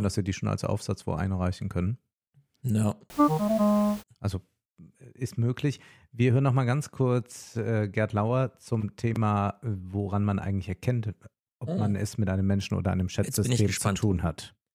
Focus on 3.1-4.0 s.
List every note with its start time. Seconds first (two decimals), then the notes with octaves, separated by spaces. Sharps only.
3.19 D4
3.29 D#3
3.39 G#3
3.49 A3
3.59 G#3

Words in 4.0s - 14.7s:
Also äh, ist möglich. Wir hören noch mal ganz kurz äh, Gerd Lauer zum Thema, woran man eigentlich erkennt, ob Oh. man es mit einem Menschen oder einem Chatsystem zu tun hat.